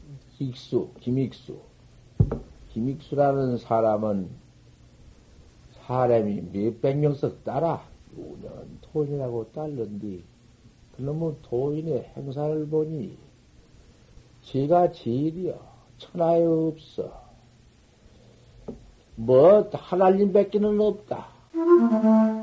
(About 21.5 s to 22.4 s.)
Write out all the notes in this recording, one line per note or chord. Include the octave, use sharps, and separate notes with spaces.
E4
F4
A#3
A3
A3